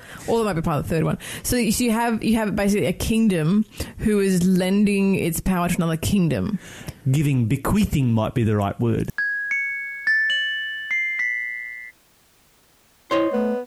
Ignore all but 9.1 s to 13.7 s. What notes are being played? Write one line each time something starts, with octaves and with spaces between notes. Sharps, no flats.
G#6
C#7
A6
F#7
C7
B6
E4 C5 C#5 D#5
A3 B3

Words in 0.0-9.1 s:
or they might be part of the third one. So you so you have you have basically a kingdom who is lending its power to another kingdom. giving bequeathing might be the right word.